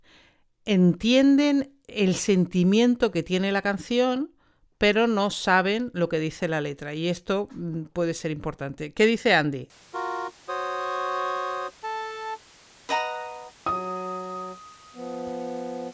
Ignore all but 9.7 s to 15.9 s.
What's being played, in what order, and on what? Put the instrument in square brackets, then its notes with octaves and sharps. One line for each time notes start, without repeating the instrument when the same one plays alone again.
[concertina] F4 F#4 A#4
F#4 C5 C#5 D#6
A4 A5
[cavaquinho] B4 D#5 F#5 A#5
[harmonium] F#3 [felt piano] D#6
[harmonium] F3 B3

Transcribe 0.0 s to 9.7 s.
entienden el sentimiento que tiene la canción, pero no saben lo que dice la letra. Y esto mm, puede ser importante. ¿Qué dice Andy?